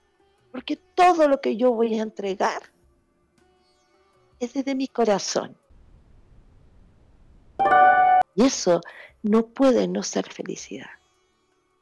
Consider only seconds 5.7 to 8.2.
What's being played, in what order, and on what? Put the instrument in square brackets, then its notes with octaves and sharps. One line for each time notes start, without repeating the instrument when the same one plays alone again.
[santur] G5
D5
F#5